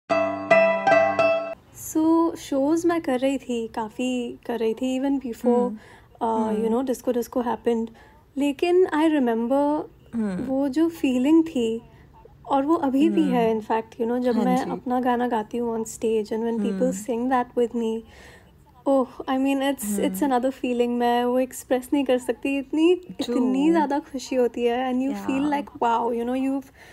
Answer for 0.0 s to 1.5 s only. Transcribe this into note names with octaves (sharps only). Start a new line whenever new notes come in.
G2 E5
G3 E5
G5
G2 E5
E5